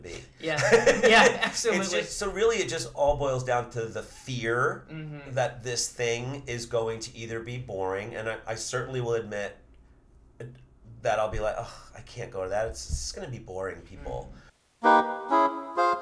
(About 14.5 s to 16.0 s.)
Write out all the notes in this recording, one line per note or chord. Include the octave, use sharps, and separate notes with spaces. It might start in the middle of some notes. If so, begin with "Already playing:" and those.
A#3 D#4 G4 B4
C#4 E4 G#4
F4 G#4 C5 F5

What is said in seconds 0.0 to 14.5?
be. Yeah. Yeah, absolutely. Just, so really, it just all boils down to the fear Mhm. that this thing is going to either be boring, and I, I certainly will admit that I'll be like, oh, I can't go to that. It's, it's going to be boring, people.